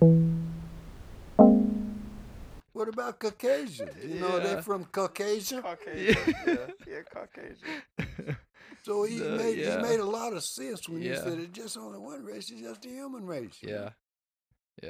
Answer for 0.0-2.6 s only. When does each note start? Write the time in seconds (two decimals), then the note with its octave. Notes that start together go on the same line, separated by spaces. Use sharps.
0.02 E3
1.39 G#3 A#3 C4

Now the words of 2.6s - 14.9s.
what about Caucasian? You know, Yeah. they're from Caucasian. Caucasian. yeah, yeah, Caucasian. So he The- made yeah. he made a lot of sense when he Yeah. said it's just only one race, it's just the human race. you know? yeah.